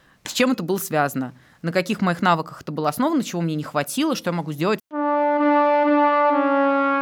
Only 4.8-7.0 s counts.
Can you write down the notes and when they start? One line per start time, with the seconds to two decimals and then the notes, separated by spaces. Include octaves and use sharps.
4.93 D4
5.40 D4
5.86 D4
6.32 C#4